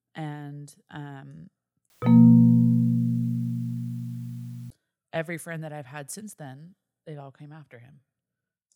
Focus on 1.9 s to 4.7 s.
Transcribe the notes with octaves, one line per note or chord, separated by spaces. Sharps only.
B2 F3 A#3